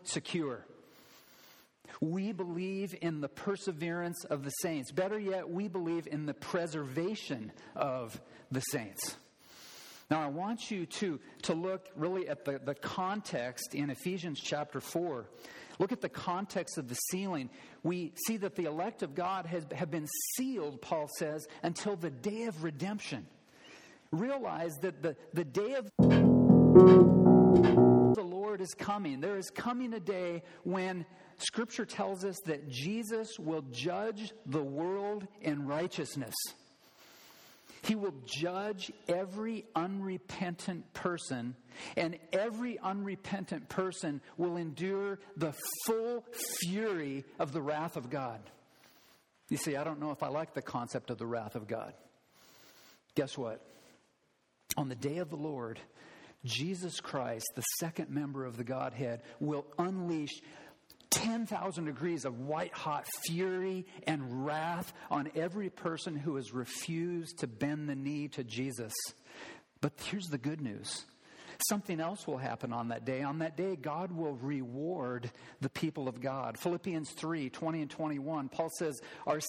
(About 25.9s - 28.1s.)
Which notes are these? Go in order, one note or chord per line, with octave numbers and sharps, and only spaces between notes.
E1
E1
E1
F#3
F#3
B1
A#2
B1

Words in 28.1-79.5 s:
the Lord is coming. There is coming a day when Scripture tells us that Jesus will judge the world in righteousness. He will judge every unrepentant person, and every unrepentant person will endure the full fury of the wrath of God. You see, I don't know if I like the concept of the wrath of God. Guess what? On the day of the Lord, Jesus Christ, the second member of the Godhead, will unleash 10,000 degrees of white hot fury and wrath on every person who has refused to bend the knee to Jesus. But here's the good news. Something else will happen on that day. On that day, God will reward the people of God. Philippians 3 20 and 21, Paul says, Our